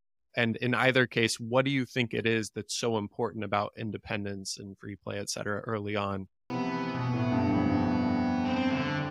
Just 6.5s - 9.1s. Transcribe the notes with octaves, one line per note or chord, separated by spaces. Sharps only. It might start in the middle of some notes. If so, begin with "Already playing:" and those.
Already playing: C3 E3 F3 B3
B2
A2
G2
F2
G2
C4
D3